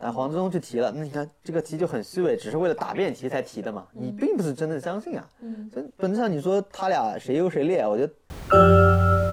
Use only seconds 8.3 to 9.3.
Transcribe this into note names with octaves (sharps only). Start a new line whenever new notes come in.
F#2 F3 G4 D5 E6 F6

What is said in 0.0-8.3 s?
但黄志忠去提了，那你看这个题就很虚伪，只是为了答辩题才提的嘛，你并不是真的相信啊。嗯，所以本质上你说他俩谁优谁劣，我觉得